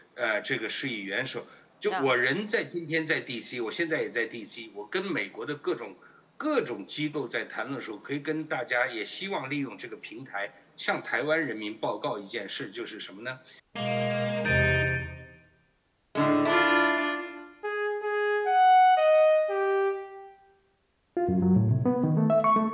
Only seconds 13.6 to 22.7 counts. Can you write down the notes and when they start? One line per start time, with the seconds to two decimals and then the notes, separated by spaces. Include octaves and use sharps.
13.76 B2 G#3 A#3
14.45 E2 C3 D#4 G6 A6 D7
16.15 A2 D3 G#3
16.45 D4 E4 F4
17.64 G#4
18.03 G#4
18.46 F#5
18.97 D#5
19.50 G4
21.17 F4
21.29 F#2
21.42 F#3
21.56 A2
21.71 C3
21.86 B3
22.04 D#3
22.17 A3
22.30 E5
22.44 C#6
22.56 A3